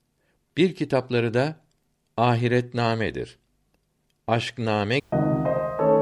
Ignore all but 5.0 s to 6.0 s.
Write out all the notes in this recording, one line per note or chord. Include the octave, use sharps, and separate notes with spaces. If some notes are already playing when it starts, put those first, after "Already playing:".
C#2 C3 D#3 D#5 F#5
C5 D#5
D#3 A3 C#4 A4 C#5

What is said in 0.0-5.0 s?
Bir kitapları da ahiretnamedir. Aşkname